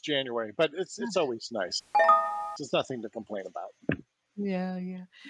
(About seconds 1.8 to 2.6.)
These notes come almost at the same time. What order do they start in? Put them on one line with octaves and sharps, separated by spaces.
G#5 E5 A#5 D#6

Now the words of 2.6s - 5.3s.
There's nothing to complain about. Yeah, yeah.